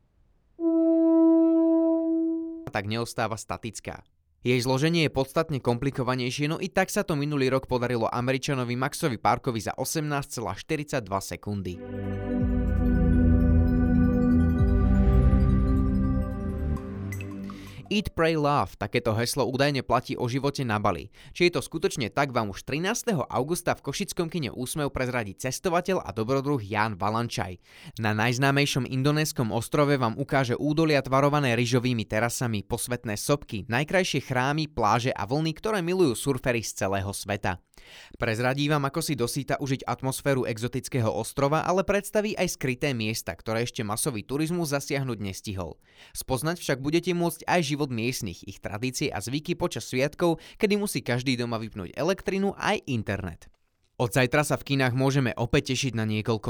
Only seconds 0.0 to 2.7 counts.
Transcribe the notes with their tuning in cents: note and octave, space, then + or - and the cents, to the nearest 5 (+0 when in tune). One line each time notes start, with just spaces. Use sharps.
E4 -15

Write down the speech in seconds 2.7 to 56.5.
tak neostáva statická. Jej zloženie je podstatne komplikovanejšie, no i tak sa to minulý rok podarilo Američanovi Maxovi Parkovi za 18,42 sekundy. Eat, Pray, Love, takéto heslo údajne platí o živote na Bali. Či je to skutočne tak, vám už 13. augusta v Košickom kine Úsmev prezradí cestovateľ a dobrodruh Jan Valančaj. Na najznámejšom indonéskom ostrove vám ukáže údolia tvarované ryžovými terasami, posvetné sopky, najkrajšie chrámy, pláže a vlny, ktoré milujú surfery z celého sveta. Prezradí vám, ako si dosýta užiť atmosféru exotického ostrova, ale predstaví aj skryté miesta, ktoré ešte masový turizmus zasiahnuť nestihol. Spoznať však budete môcť aj život miestnych, ich tradície a zvyky počas sviatkov, kedy musí každý doma vypnúť elektrinu aj internet. Od zajtra sa v kinách môžeme opäť tešiť na niekoľko